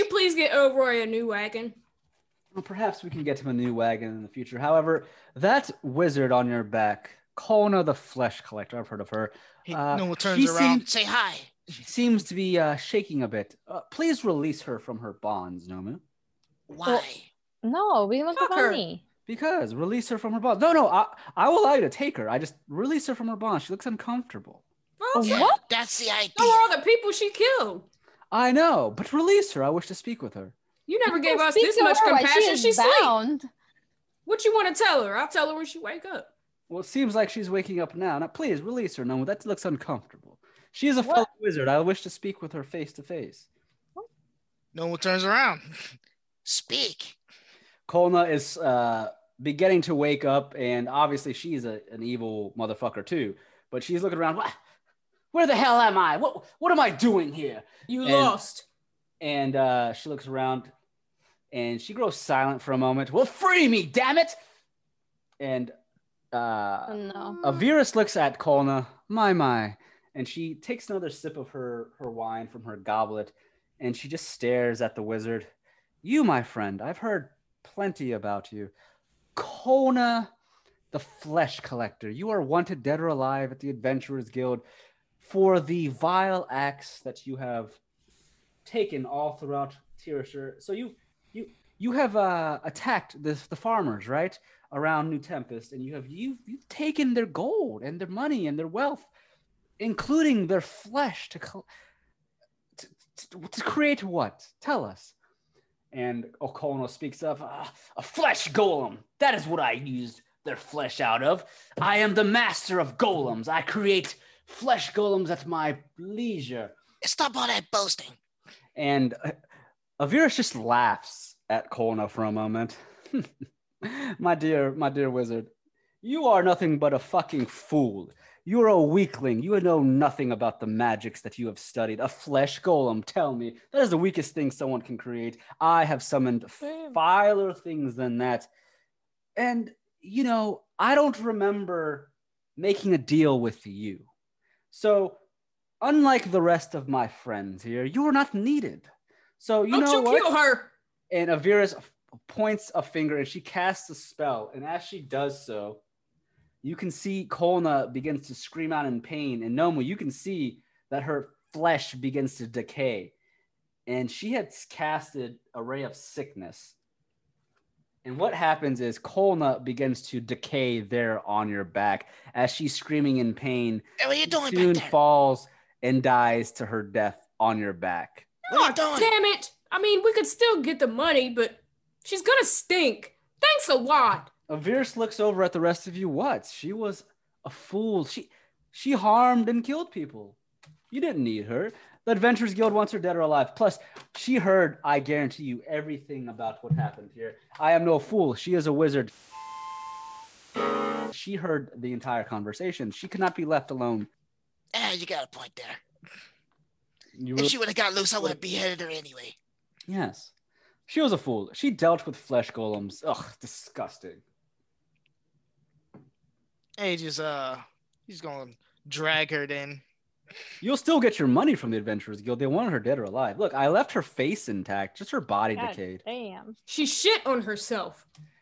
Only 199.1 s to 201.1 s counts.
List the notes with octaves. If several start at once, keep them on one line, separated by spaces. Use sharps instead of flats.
A5 C6
D3 A3 B3 G4 G#4 A#4 C#5 D#6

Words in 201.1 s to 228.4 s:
She heard the entire conversation. She could not be left alone. Ah, you got a point there. You If really- she would have got loose, I would have beheaded her anyway. yes. She was a fool. She dealt with flesh golems. Ugh, disgusting. Hey, just uh, he's gonna drag her then. You'll still get your money from the Adventurers Guild. They wanted her dead or alive. Look, I left her face intact, just her body God decayed. damn. She shit on herself.